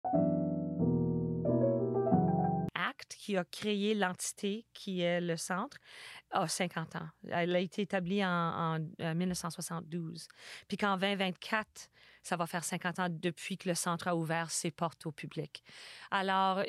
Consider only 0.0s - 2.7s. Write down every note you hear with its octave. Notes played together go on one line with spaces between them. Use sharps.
F#5
F#2 E3 B3 D4 E5
E2 B2 A#3
B2 A#3 E4 D5
C#5
G4
G4
E5
F#2 C#3 E3 F#5
G5
F#5
G5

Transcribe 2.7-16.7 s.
Act, qui a créé l'entité qui est le centre, a 50 ans. Elle a été établie en, 1972. Puis qu'en 2024, ça va faire 50 ans depuis que le centre a ouvert ses portes au public. Alors,